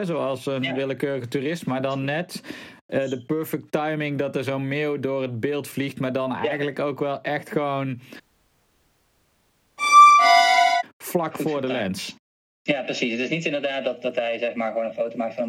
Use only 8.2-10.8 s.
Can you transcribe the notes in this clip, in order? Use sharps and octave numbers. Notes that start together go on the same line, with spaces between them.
D6
F5 F#5 B5